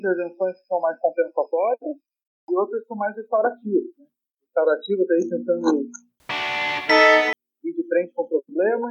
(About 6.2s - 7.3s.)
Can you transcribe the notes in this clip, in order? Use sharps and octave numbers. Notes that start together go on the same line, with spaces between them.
D4 F#4
B3 D#4 A4 B6